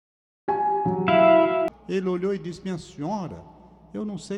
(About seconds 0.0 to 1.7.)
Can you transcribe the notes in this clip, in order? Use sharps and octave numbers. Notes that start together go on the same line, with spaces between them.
G4 G#5
F#3
E4 E5 F5